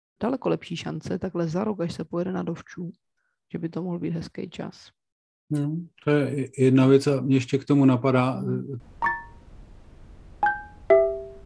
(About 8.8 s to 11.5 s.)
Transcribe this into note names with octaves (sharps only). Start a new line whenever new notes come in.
A#5 C#6 A6
G#5 G6
G4 E5